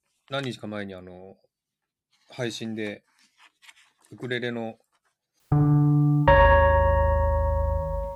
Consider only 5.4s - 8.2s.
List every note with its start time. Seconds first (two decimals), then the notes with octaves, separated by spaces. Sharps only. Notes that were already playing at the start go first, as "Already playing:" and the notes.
5.52 D3
6.28 G#1 D#2 C#5 A#5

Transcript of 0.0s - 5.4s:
何日か前にあの、配信でウクレレの